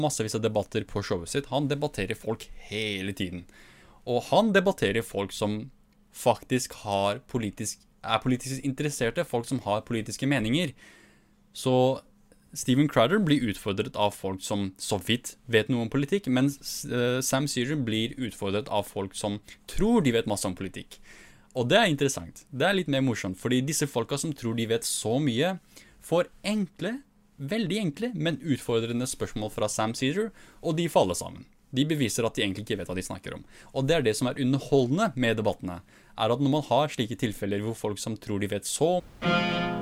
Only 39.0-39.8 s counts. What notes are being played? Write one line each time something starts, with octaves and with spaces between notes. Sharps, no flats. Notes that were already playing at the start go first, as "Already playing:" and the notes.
B2 F3 G#3 B3